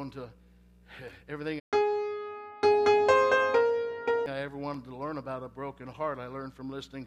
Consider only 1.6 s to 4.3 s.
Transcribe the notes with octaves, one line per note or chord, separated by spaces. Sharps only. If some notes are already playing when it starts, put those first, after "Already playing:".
G#4
G#4
G#4
C5
C5
A#4
A#4